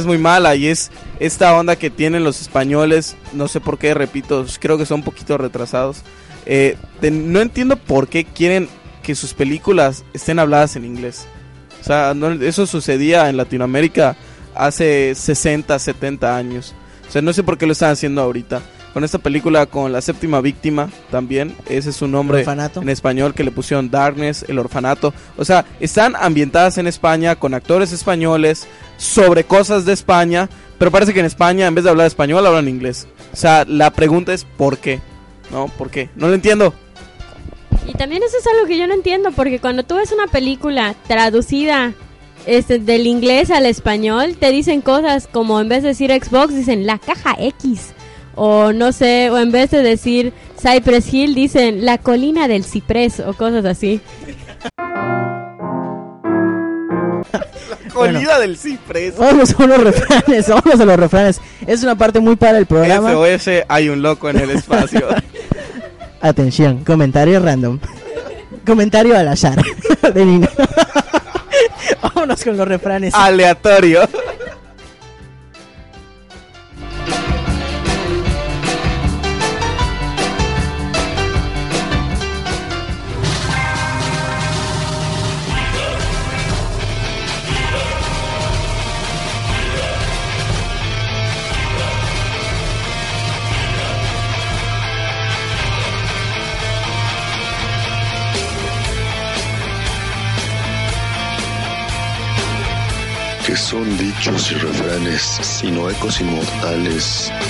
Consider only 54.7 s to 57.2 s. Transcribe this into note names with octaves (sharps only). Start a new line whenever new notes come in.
F4
B2 G3 F4
C3 F3 G#3
A2 F#3 E4
A#2 F3 G#3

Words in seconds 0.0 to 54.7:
es muy mala y es esta onda que tienen los españoles, no sé por qué, repito, creo que son un poquito retrasados. Eh, de- no entiendo por qué quieren que sus películas estén habladas en inglés. O sea, no- eso sucedía en Latinoamérica hace 60, 70 años. O sea, no sé por qué lo están haciendo ahorita. Con esta película, con La Séptima Víctima, también, ese es su nombre en español que le pusieron Darkness, El Orfanato. O sea, están ambientadas en España con actores españoles sobre cosas de España, pero parece que en España en vez de hablar español hablan inglés. O sea, la pregunta es ¿por qué? ¿No? ¿Por qué? No lo entiendo. Y también eso es algo que yo no entiendo, porque cuando tú ves una película traducida este, del inglés al español, te dicen cosas como en vez de decir Xbox, dicen la caja X. O no sé, o en vez de decir Cypress Hill, dicen la colina del ciprés o cosas así.